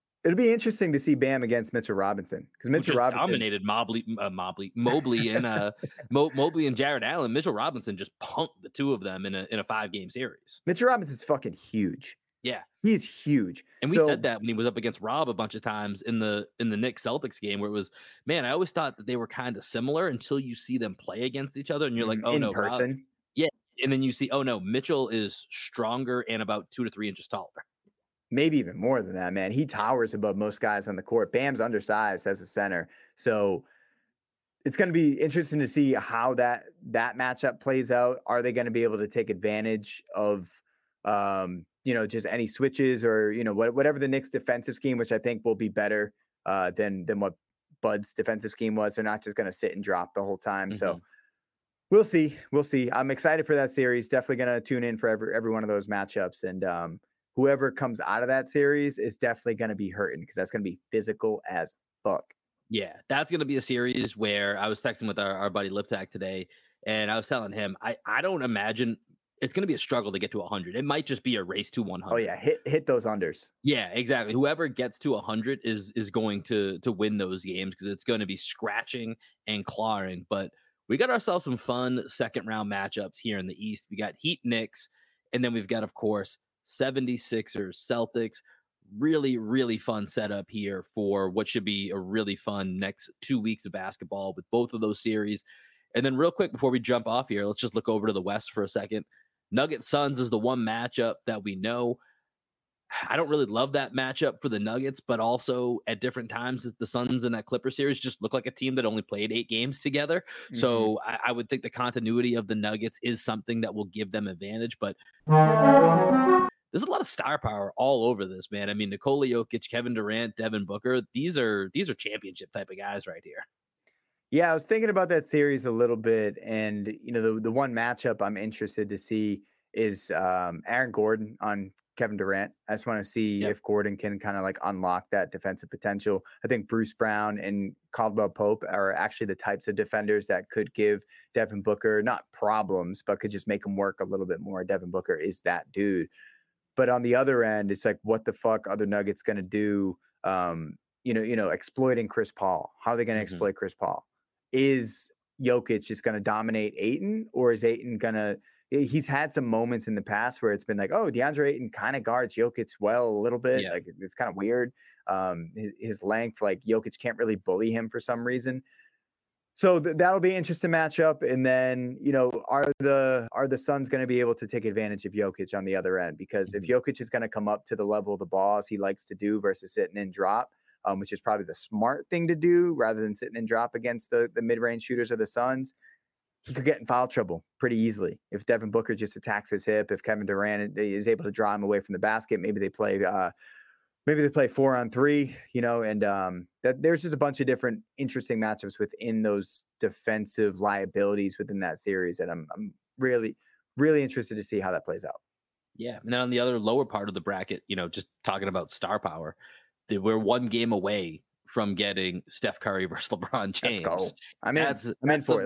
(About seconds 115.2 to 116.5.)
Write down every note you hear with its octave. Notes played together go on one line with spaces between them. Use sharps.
D#3
A3
C#4
E3
F#3
C4
F#4